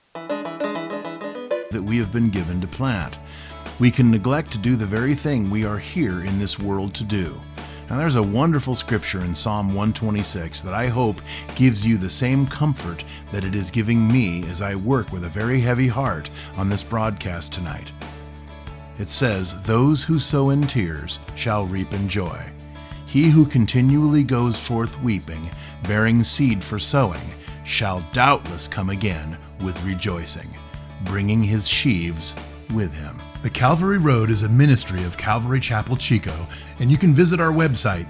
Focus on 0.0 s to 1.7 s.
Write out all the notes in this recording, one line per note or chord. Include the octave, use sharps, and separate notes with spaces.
E3
G#3 D4
E3
G#3 D4
E3
G#3 D4
E3
G#3 D4
B3
F4 B4 D5